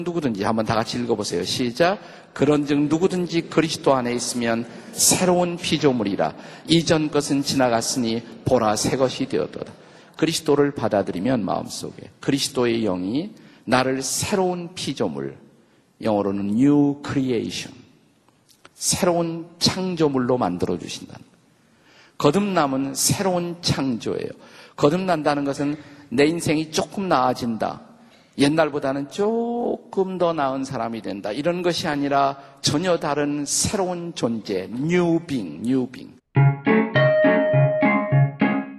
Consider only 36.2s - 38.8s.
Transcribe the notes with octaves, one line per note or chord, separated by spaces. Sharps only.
C#3
F#3 A3 C#4
C#3 D#5
F#3 A3 C#4
C#3
G#3 C#4
C#3
G#3 C#4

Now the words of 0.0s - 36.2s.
누구든지 한번 다 같이 읽어보세요. 시작. 그런즉 누구든지 그리스도 안에 있으면 새로운 피조물이라 이전 것은 지나갔으니 보라 새 것이 되었도다. 그리스도를 받아들이면 마음속에 그리스도의 영이 나를 새로운 피조물 영어로는 new creation 새로운 창조물로 만들어 주신다. 거듭남은 새로운 창조예요. 거듭난다는 것은 내 인생이 조금 나아진다. 옛날보다는 조금 더 나은 사람이 된다. 이런 것이 아니라 전혀 다른 새로운 존재, new being.